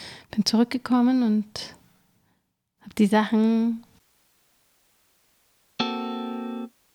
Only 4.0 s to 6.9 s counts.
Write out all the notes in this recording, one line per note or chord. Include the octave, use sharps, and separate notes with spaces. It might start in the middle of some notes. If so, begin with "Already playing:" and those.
A#3 C4 F#4 A4